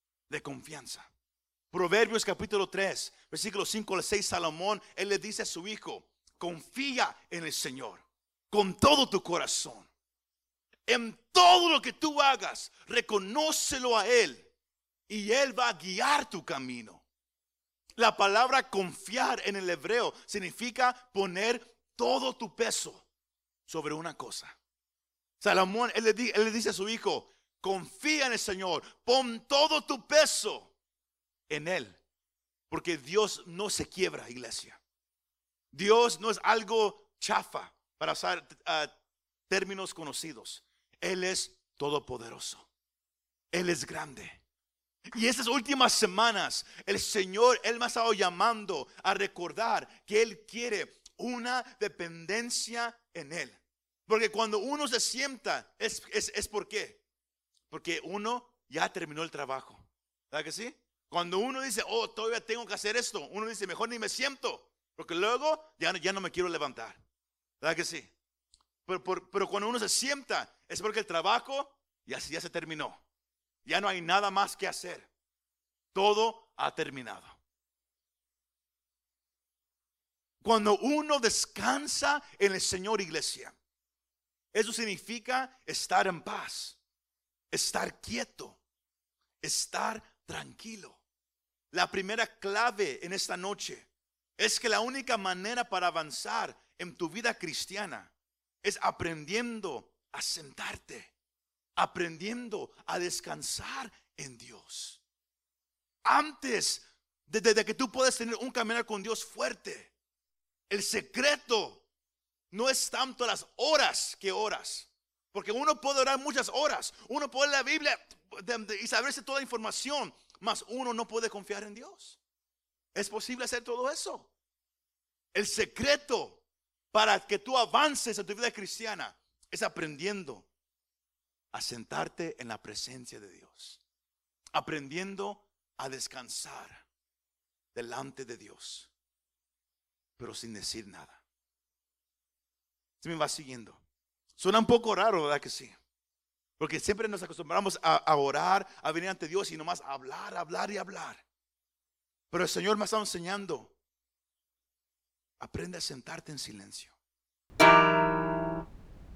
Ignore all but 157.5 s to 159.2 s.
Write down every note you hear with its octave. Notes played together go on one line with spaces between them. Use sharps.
E3 F#3 D#4 E4 G4 A#4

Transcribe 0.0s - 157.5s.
de confianza. Proverbios capítulo 3, versículo 5 al 6, Salomón, él le dice a su hijo, confía en el Señor con todo tu corazón. En todo lo que tú hagas, reconócelo a Él y Él va a guiar tu camino. La palabra confiar en el hebreo significa poner todo tu peso sobre una cosa. Salomón, él le, él le dice a su hijo, confía en el Señor, pon todo tu peso en Él, porque Dios no se quiebra, iglesia. Dios no es algo chafa, para usar ah, términos conocidos. Él es todopoderoso. Él es grande. Y estas últimas semanas, el Señor, Él me ha estado llamando a recordar que Él quiere una dependencia en Él. Porque cuando uno se sienta, es, es, es por qué. Porque uno ya terminó el trabajo. ¿Verdad que sí? Cuando uno dice, oh, todavía tengo que hacer esto, uno dice, mejor ni me siento. Porque luego ya, ya no me quiero levantar. ¿Verdad que sí? Pero, pero, cuando uno se sienta, es porque el trabajo ya se terminó. Ya no hay nada más que hacer. Todo ha terminado. Cuando uno descansa en el Señor iglesia, eso significa estar en paz, estar quieto, estar tranquilo. La primera clave en esta noche es que la única manera para avanzar en tu vida cristiana es aprendiendo a sentarte, aprendiendo a descansar en Dios. Antes de, que tú puedas tener un caminar con Dios fuerte, el secreto no es tanto las horas que horas. Porque uno puede orar muchas horas, uno puede leer la Biblia y saberse toda la información, mas uno no puede confiar en Dios. Es posible hacer todo eso. El secreto para que tú avances en tu vida cristiana es aprendiendo a sentarte en la presencia de Dios. Aprendiendo a descansar delante de Dios, pero sin decir nada. Se me va siguiendo. Suena un poco raro, ¿verdad que sí? Porque siempre nos acostumbramos a, orar, a venir ante Dios y nomás hablar, hablar y hablar. Pero el Señor me está enseñando Aprende a sentarte en silencio.